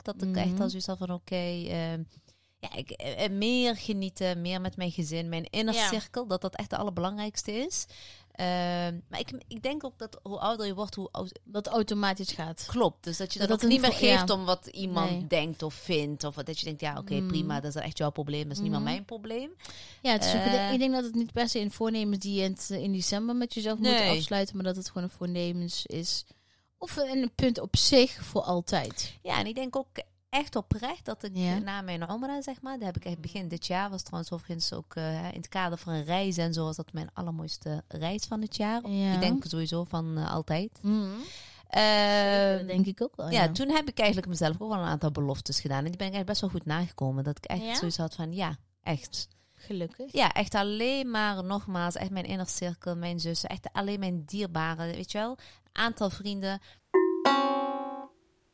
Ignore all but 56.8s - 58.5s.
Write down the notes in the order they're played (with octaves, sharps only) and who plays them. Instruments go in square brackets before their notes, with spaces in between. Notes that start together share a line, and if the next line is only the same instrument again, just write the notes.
[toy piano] E4 F#4
[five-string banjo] C4 C#4